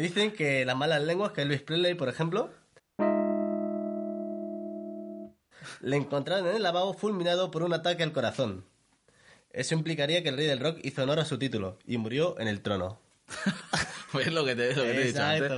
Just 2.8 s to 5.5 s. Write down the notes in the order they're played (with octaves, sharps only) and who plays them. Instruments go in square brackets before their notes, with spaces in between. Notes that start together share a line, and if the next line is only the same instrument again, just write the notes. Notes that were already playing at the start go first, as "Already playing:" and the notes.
[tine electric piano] G#3 D#4 F4 D#5 E5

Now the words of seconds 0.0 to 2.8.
dicen que las malas lenguas, que Elvis Presley, por ejemplo,